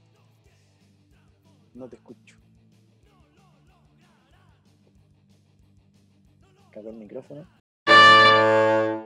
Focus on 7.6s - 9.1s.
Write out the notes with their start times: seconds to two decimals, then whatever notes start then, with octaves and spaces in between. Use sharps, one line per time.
7.88 A2 D5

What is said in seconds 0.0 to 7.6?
No te escucho. Cagó el micrófono.